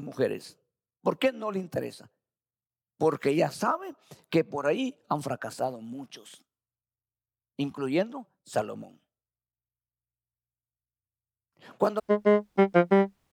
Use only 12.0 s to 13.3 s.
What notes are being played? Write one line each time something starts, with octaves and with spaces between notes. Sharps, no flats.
G#3
G#3
G3
F3
G3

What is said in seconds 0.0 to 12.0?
mujeres? ¿Por qué no le interesa? Porque ella sabe que por ahí han fracasado muchos, incluyendo Salomón. Cuando